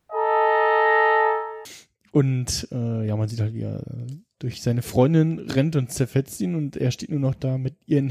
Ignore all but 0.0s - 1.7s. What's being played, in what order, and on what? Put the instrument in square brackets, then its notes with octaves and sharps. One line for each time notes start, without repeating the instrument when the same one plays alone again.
[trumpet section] A4 D#5 G#5 A#5